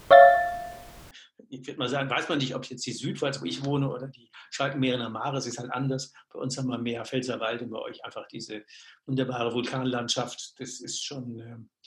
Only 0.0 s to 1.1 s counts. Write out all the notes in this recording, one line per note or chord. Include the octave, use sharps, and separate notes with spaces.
C#5 E5 F5 A6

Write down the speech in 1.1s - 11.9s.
ich würde mal sagen, weiß man nicht, ob jetzt die Südpfalz, wo ich wohne, oder die Schalkenmeer in der Mare, es ist halt anders. Bei uns haben wir mehr Pfälzerwald und bei euch einfach diese wunderbare Vulkanlandschaft. Das ist schon äh,